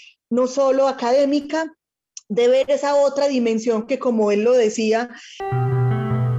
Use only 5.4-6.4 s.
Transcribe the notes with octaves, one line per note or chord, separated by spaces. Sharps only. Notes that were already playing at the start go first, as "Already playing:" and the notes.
Already playing: G4
B2
B2
A3
B2